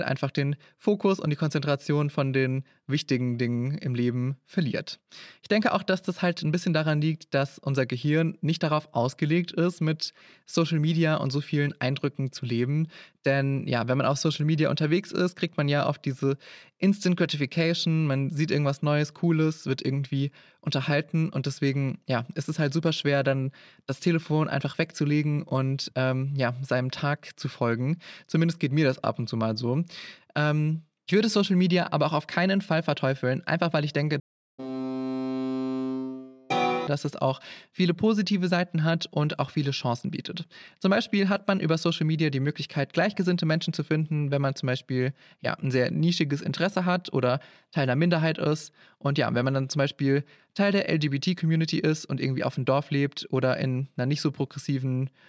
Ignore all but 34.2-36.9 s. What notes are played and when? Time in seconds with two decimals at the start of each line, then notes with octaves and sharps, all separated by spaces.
34.59 C3
36.50 E3 F#3 B3 G5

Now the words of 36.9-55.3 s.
dass es auch viele positive Seiten hat und auch viele Chancen bietet. Zum Beispiel hat man über Social Media die Möglichkeit, gleichgesinnte Menschen zu finden, wenn man zum Beispiel ja, ein sehr nischiges Interesse hat oder Teil einer Minderheit ist. Und ja, wenn man dann zum Beispiel Teil der LGBT-Community ist und irgendwie auf dem Dorf lebt oder in einer nicht so progressiven